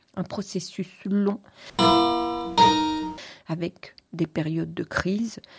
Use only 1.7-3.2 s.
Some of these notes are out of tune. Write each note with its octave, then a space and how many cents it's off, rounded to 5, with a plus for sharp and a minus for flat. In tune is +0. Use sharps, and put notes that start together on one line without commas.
A#3 +40 E4 +30
D#4 +0 A#4 +0